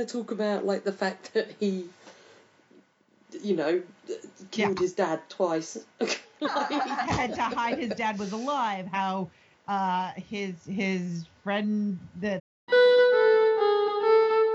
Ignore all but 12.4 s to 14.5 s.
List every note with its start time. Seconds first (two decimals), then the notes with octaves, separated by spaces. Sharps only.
12.70 B4
13.13 A4
13.59 G#4
14.03 A4